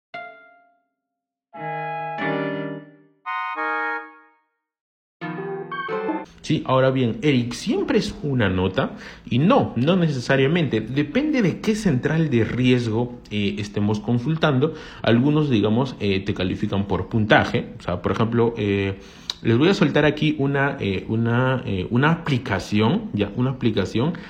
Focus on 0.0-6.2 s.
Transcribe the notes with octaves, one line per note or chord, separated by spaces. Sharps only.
F5
D#3 E5 G#5
D#3 G3 C#4 D4 D5
F#5 A#5 C6 D#6
D#4 A#4 D#5 G#5 C#6
B2 D#3 F3
G4
C#6 G6
F#3 G3 A4 C5
D#4 E4 A5